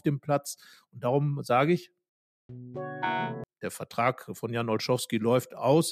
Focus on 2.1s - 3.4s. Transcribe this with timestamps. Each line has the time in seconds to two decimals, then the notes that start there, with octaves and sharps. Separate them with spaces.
2.49 B2
2.74 D3 F#4 C#5
3.03 F#3 A#3 E4
3.19 C3 E3 A3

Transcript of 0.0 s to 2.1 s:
dem Platz. Und darum sage ich,